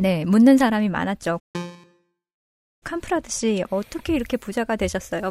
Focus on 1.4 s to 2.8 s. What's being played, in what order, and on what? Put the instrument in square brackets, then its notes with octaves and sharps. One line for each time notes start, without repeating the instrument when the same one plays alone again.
[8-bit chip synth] F3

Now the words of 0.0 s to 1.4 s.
네 묻는 사람이 많았죠.